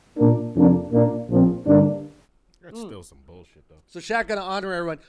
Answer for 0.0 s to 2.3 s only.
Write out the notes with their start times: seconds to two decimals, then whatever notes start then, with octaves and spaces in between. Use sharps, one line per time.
0.18 A#2 A#3 D4
0.55 F2 C3 A#3 D4
0.92 A#2 A#3 D4
1.29 A#1 A#2 F3 C4
1.65 G2 D3 A#3 D4